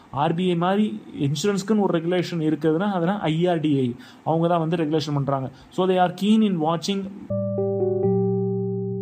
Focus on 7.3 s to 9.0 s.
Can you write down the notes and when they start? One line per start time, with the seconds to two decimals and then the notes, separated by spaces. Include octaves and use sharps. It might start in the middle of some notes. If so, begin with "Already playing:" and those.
Already playing: A2 G3 D5
7.58 G4
7.80 F#4
8.03 A#2 F#3 G4